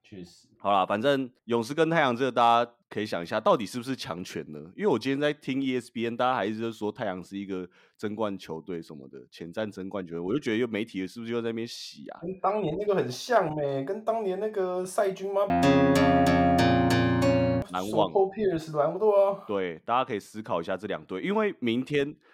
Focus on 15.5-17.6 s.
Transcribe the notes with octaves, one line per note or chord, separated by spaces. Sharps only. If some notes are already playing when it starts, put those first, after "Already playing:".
Already playing: F2
C#3
F2
F2
A#2
A#2
C#4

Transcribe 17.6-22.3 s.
篮网 Pierce 篮不多啊？对，大家可以思考一下这两队，因为明天。